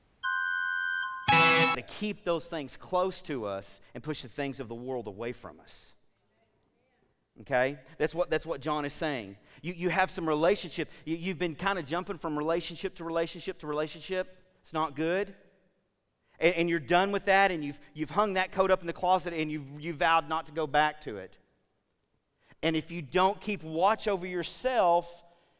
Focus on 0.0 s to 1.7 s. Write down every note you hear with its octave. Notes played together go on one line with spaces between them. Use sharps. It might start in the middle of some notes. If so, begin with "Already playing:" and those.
C6 F#6 G6
C4 B4 G#5 C#6 E6